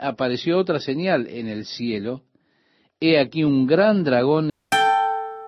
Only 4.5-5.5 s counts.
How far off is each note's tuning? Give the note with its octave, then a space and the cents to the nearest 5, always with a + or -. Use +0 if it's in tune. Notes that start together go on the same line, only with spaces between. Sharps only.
A4 +10 G5 +0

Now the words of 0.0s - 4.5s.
apareció otra señal en el cielo, he aquí un gran dragón